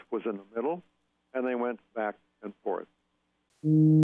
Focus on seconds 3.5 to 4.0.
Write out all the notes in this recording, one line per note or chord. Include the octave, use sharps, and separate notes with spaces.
D#3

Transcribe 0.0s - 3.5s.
was in the middle, and they went back and forth.